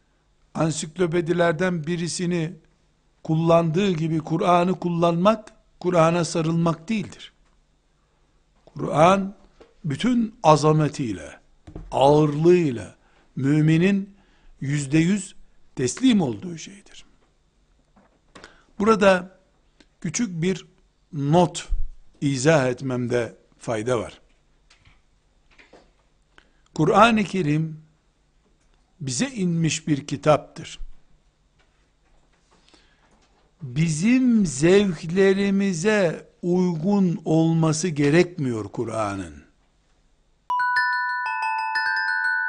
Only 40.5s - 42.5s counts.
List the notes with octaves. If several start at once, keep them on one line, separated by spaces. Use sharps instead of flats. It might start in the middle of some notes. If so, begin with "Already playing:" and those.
Already playing: B5
F#6
F#6 A6
F#6
F#6
A5
A5
A5
F#6 A6
G6
F#6
A6
F#6
F#6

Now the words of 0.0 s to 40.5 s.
ansiklopedilerden birisini kullandığı gibi Kur'an'ı kullanmak, Kur'an'a sarılmak değildir. Kur'an bütün azametiyle, ağırlığıyla müminin yüzde yüz teslim olduğu şeydir. Burada küçük bir not izah etmemde fayda var. Kur'an-ı Kerim bize inmiş bir kitaptır. Bizim zevklerimize uygun olması gerekmiyor Kur'an'ın.